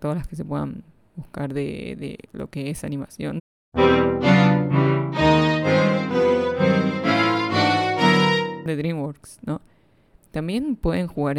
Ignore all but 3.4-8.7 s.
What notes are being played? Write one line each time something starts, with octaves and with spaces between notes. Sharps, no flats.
E2 B2 G3 C4
C#3 F#3 B3 D4 F4
C#3 E3 G3
D#2 D#3 G#3 D#4 D#5
G2 D#3 G#3 C4 C#4 F4 C5
E2 C3 F3 B3 B4
G2 D#3 F#3 C4 C5
A2 E3 A3 C#4 E4 F4 F5
G#2 E3 A3 D4 F#4 F#5
D3 F#3 B3 E4 A#4 A#5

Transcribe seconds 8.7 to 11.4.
de DreamWorks, ¿no? También pueden jugar